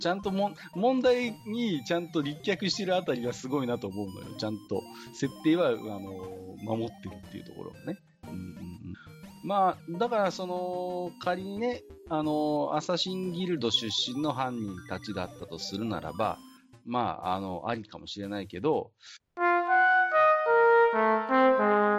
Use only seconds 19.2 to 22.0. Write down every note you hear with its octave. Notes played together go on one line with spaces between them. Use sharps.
F4
F#5
D#5
A#4
A3
C4
G#3